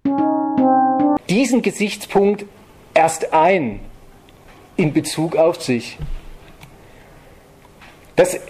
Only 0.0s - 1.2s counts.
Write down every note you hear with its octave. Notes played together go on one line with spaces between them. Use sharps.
C#4
D#4
C4
D4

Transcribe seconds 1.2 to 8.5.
diesen Gesichtspunkt erst ein in Bezug auf sich. Das,